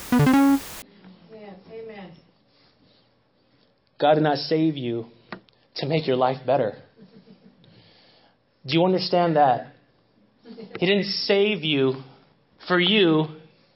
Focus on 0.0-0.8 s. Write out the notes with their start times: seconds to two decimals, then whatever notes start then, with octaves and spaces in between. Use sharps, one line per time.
0.12 B3
0.19 D3
0.26 C4
0.33 C#4